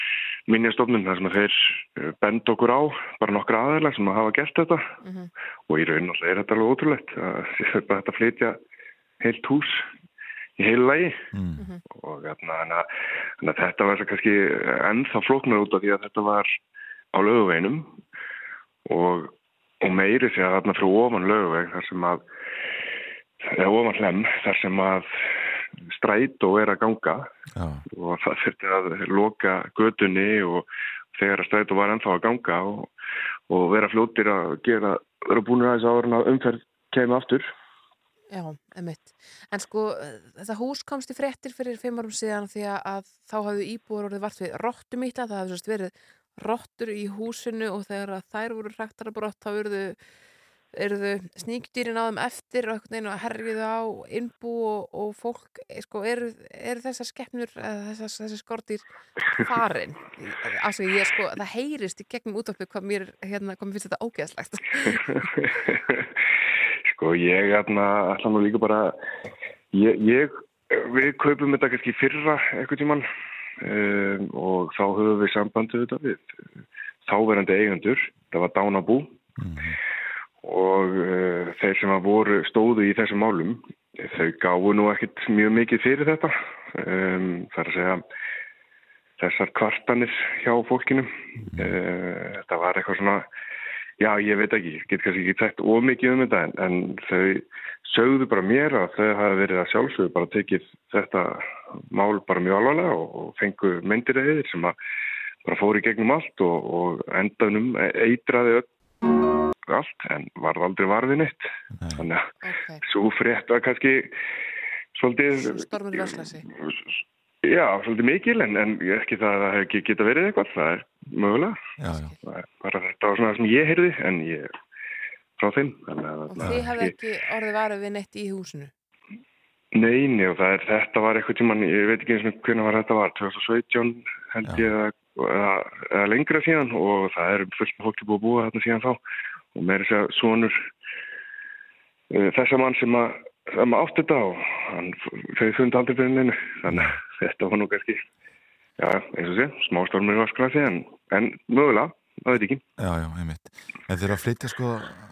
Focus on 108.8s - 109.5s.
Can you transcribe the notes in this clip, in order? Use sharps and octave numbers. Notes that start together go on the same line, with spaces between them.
D#2 D#3 A#3 F#4
D#5